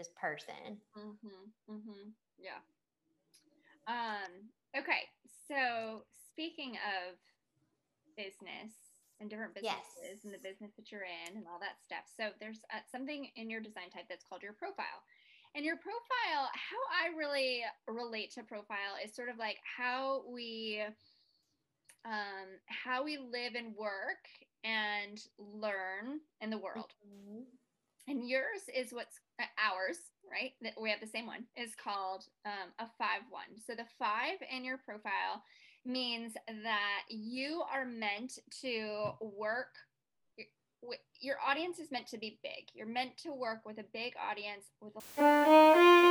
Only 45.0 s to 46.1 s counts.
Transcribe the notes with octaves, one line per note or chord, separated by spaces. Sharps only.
D4
D#4
F4